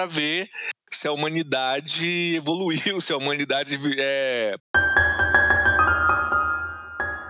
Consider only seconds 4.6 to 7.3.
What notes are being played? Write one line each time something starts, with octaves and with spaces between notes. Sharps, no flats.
G6
G#6
G6
G#6
G#6
G6
D#6
F6
D#6
F6
G#6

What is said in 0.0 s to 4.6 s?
ver se a humanidade evoluiu, se a humanidade é,